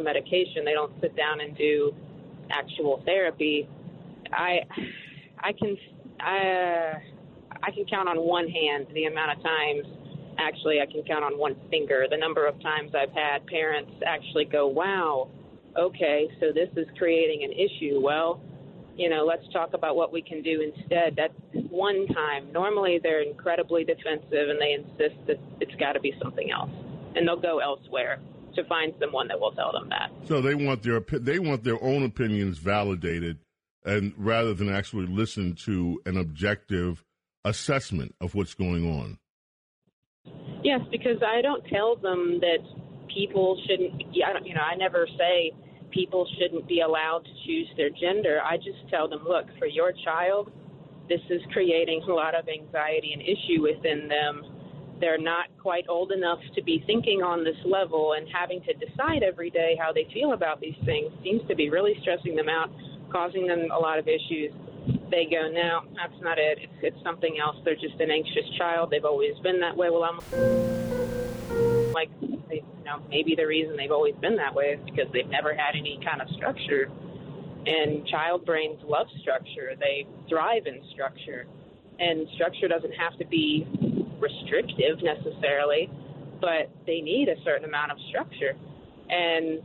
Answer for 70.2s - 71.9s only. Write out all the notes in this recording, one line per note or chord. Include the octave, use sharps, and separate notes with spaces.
C2 A#2 F3 C5
B4
C2 B2 A#4
A#4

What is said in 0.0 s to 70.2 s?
medication. They don't sit down and do actual therapy. I, I can, I. Uh, I can count on one hand the amount of times. Actually, I can count on one finger the number of times I've had parents actually go, "Wow, okay, so this is creating an issue." Well, you know, let's talk about what we can do instead. That's one time. Normally, they're incredibly defensive and they insist that it's got to be something else, and they'll go elsewhere to find someone that will tell them that. So they want their they want their own opinions validated, and rather than actually listen to an objective assessment of what's going on? Yes, because I don't tell them that people shouldn't. I don't, you know, I never say people shouldn't be allowed to choose their gender. I just tell them, look, for your child, this is creating a lot of anxiety and issue within them. They're not quite old enough to be thinking on this level and having to decide every day how they feel about these things seems to be really stressing them out, causing them a lot of issues. They go, no, that's not it. It's, it's something else. They're just an anxious child. They've always been that way. Well, I'm